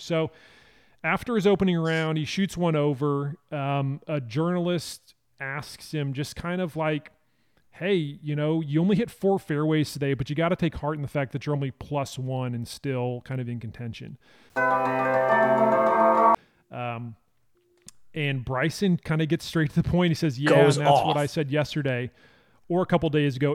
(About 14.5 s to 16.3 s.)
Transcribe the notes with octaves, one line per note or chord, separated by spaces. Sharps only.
C3 B4
G3
C3
G3
C5
C3 D5
F#3 A3 D5
C3
F#3 A3
A2 C5
F#3 A3
A2
F#3 A3